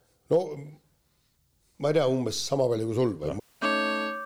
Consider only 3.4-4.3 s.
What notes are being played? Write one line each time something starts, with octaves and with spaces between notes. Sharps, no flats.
A3 C#4 D#4 C#5 D6 G6